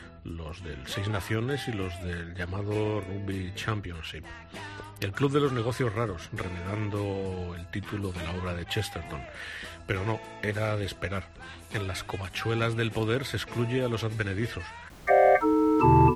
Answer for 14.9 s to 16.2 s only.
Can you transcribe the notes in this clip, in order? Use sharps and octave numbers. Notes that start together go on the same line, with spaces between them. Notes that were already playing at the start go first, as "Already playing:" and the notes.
G4 C5 D5 D#5 F5 F#5
D#4 A4
E2 B2 D3 E4 G4 A5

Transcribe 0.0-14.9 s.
los del Seis Naciones y los del llamado Rugby Championship. El Club de los Negocios Raros, remedando el título de la obra de Chesterton. Pero no, era de esperar. En las covachuelas del poder se excluye a los advenedizos.